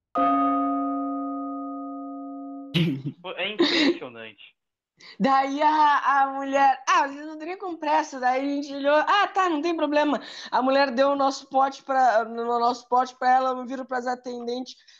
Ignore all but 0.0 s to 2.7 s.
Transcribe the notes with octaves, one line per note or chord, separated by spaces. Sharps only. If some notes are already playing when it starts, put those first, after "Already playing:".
C#4 C5 F5 D#6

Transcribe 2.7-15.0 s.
É impressionante. Daí a, a mulher, ah, vocês não teriam com pressa. Daí a gente olhou, ah, tá, não tem problema. A mulher deu o nosso pote para no nosso pote para ela, eu viro para as atendentes.